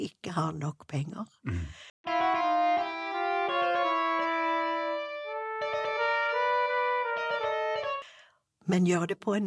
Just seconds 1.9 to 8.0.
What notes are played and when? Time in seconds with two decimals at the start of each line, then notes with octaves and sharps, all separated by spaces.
2.07 E4 F4
2.21 F#4
2.35 F4
2.43 D#4
2.78 E4 G4
3.13 F4
3.48 F4 C#5
3.62 C5
3.75 C#5
3.85 E4
4.19 D5
5.27 A4
5.62 D5
5.74 D#5
5.85 D5
5.98 A#4
6.33 B4
6.68 B4
7.05 A#4
7.18 D#5
7.31 D5
7.40 A4 D#5
7.76 D5
7.84 C#5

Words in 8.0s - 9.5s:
Men gjør det på en